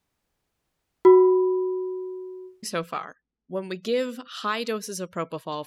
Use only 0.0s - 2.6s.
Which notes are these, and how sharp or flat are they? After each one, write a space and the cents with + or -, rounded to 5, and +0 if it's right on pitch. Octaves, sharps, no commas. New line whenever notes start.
F#4 +0 B5 +0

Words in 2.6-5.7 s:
so far, when we give high doses of propofol